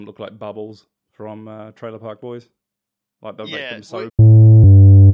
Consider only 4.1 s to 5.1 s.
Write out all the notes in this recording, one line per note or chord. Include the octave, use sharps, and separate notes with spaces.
A2
G2